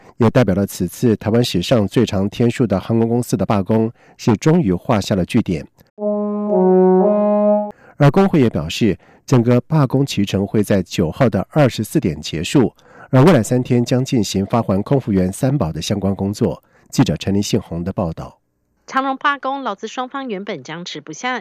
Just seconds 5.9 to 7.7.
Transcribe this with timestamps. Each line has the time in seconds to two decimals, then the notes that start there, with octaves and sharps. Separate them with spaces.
6.00 G#3
6.50 F#3
7.01 G#3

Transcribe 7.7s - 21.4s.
而工会也表示，整个罢工期程会在九号的二十四点结束，而未来三天将进行发还空服员三保的相关工作。记者陈林信宏的报道。长荣罢工，劳资双方原本僵持不下。